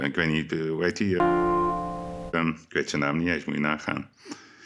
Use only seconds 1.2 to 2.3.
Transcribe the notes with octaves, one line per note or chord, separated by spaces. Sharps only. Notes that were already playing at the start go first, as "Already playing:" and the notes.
Already playing: D3 F3 C4 F4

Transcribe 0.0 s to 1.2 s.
Ik weet niet, eh, hoe heet die?